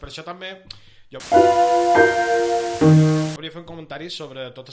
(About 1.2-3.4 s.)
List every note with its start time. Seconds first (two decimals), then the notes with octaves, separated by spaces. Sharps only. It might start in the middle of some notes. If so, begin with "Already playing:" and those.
1.32 F4 B4 F5
1.95 F4 A#4 G6 C7
2.81 D#3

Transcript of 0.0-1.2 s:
Per això també jo